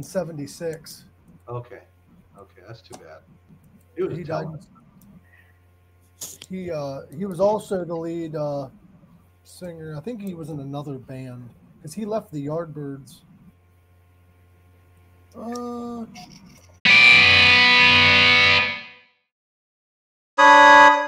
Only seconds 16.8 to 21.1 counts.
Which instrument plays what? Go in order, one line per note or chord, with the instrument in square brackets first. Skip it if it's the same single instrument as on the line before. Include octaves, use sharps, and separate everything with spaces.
[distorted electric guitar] B3 D5
[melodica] D4 C#5 B5 D#6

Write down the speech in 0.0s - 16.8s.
'76. Okay. Okay, that's too bad. He was He died. He uh, he was also the lead uh, singer. I think he was in another band because he left the Yardbirds. Uh,